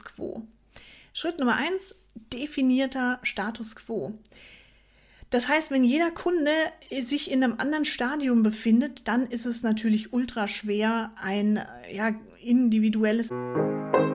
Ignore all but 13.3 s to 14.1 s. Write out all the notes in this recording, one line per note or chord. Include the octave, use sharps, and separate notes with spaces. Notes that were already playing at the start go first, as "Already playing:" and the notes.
Already playing: B2
D#3 G#3 C4
D#3 G#3 C4 C5